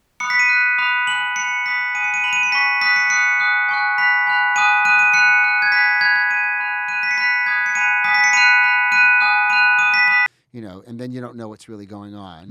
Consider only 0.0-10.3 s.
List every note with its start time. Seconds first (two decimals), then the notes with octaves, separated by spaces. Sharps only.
0.20 B5 D#6 F#6 C#7
0.30 B6
0.39 D#7
0.49 B5 F#6
0.78 B5 D#6 F#6
1.07 G#5 D#6 F#6 F#7
1.36 B5 F#6 C#7
1.66 B5 D#6 F#6 B6
1.95 G#5 D#6 F#6 D#7
2.04 C#7
2.14 D#7
2.24 B5 F#6 F#7
2.33 D#7
2.43 C#7
2.52 G#5 C#6 F#6 B6
2.81 B5 D#6 F#6 B6
2.96 C#7
3.10 B5 D#6 F#6 C#7
3.40 G#5 D#6 F#6
3.69 G#5 C#6 F#6
3.98 B5 F#6 B6
4.27 G#5 B5 F#6
4.56 G#5 D#6 F#6 D#7
4.85 B5 D#6 F#6 D#7
4.99 D#7
5.14 B5 F#6 C#7
5.43 B5 F#6
5.62 G#6
5.72 G#5 B5 D#6 F#6 B6
6.01 B5 F#6 G#6
6.16 G#6
6.30 G#5 B5 F#6 D#7
6.59 G#5 B5 F#6
6.88 B5 F#6 D#7
7.03 B6
7.11 C#7
7.18 B5 F#6 B6
7.46 B5 D#6 F#6 G#6
7.66 C#7
7.75 G#5 B5 F#6 D#7
8.04 G#5 D#6 F#6 B6
8.14 B6
8.24 C#7
8.33 B5 F#6 D#7
8.62 B5 F#6
8.92 B5 F#6 D#7
9.21 G#5 D#6 F#6
9.50 B5 F#6 D#7
9.79 B5 D#6 F#6 D#7
9.94 B6
10.08 B5 D#6 F#6 B6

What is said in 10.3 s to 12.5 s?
you know, and then you don't know what's really going on.